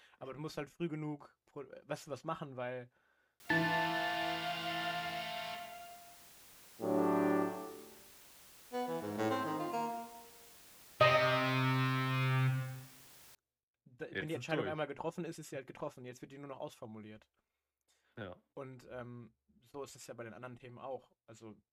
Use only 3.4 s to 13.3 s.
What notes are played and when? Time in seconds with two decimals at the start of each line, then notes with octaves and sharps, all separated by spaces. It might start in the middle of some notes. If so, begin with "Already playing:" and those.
3.50 E3 A3 F4 F5 A5
6.81 A2 F#3 D4 G4
8.73 B3
8.88 E3
9.02 G#2
9.18 A2
9.30 C4
9.45 D#3
9.59 F4
9.73 A#3
11.01 C3 C4 D#5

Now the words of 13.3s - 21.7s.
da, wenn die Entscheidung einmal getroffen ist, ist sie halt getroffen. Jetzt wird die nur noch ausformuliert. Ja. Und ähm, so ist es ja bei den anderen Themen auch. Also,